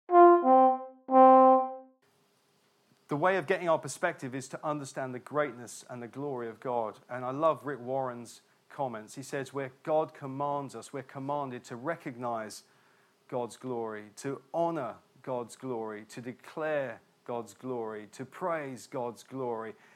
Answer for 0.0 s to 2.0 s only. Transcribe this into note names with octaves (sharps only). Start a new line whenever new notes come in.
F4
C4
C4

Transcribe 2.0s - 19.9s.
The way of getting our perspective is to understand the greatness and the glory of God. And I love Rick Warren's comments. He says, Where God commands us, we're commanded to recognize God's glory, to honor God's glory, to declare God's glory, to praise God's glory,